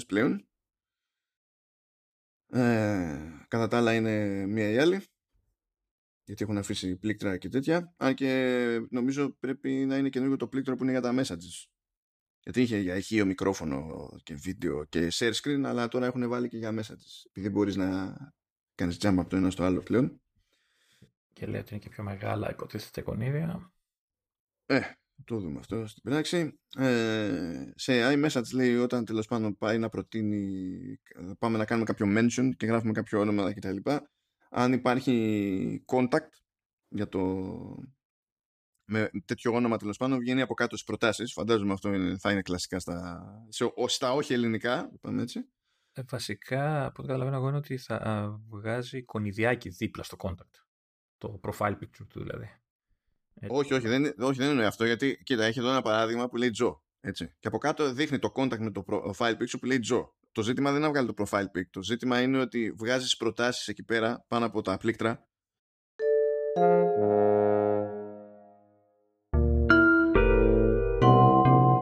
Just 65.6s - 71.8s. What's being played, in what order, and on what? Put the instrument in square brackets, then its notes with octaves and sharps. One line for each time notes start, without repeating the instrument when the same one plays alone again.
[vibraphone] A4 D5
[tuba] F3 [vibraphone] G#4 F5
[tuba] G#2
[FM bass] D2 [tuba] A#2
[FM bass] E4 [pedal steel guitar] F6
[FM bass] F1 [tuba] A2 [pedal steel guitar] G4 A#4 B4
[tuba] C2 [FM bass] B2 [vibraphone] E4 F#5 C6
[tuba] A#1 [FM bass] C3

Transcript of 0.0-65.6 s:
πλέον ε, κατά τα άλλα είναι μία ή άλλη γιατί έχουν αφήσει πλήκτρα και τέτοια αν και νομίζω πρέπει να είναι καινούργιο το πλήκτρο που είναι για τα messages γιατί είχε για ηχείο μικρόφωνο και βίντεο και share screen, αλλά τώρα έχουν βάλει και για μέσα τη. Επειδή μπορείς να κάνεις jump από το ένα στο άλλο πλέον. Και λέει ότι είναι και πιο μεγάλα υποτίθεται κονίδια. Ε, το δούμε αυτό στην πράξη. Ε, σε iMessage λέει όταν τέλος πάντων πάει να προτείνει, πάμε να κάνουμε κάποιο mention και γράφουμε κάποιο όνομα κτλ. Αν υπάρχει contact για το με τέτοιο όνομα τέλος πάντων βγαίνει από κάτω στις προτάσεις. Φαντάζομαι αυτό είναι, θα είναι κλασικά στα, σε, στα όχι ελληνικά. Πάμε έτσι. Ε, βασικά, από ό,τι καταλαβαίνω εγώ είναι ότι θα βγάζει κονιδιάκι δίπλα στο contact. Το profile picture του δηλαδή. Όχι, όχι δεν, όχι, δεν είναι αυτό. Γιατί, κοίτα, έχει εδώ ένα παράδειγμα που λέει Joe. Έτσι. Και από κάτω δείχνει το contact με το profile picture που λέει Joe. Το ζήτημα δεν είναι να βγάλει το profile picture. Το ζήτημα είναι ότι βγάζεις προτάσεις εκεί πέρα πάνω από τα πλήκτρα.